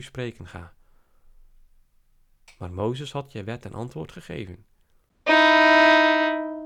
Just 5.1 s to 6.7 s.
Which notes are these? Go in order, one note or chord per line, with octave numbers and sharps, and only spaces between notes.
D#4 E4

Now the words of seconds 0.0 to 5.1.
spreken ga. Maar Mozes had wet een antwoord gegeven: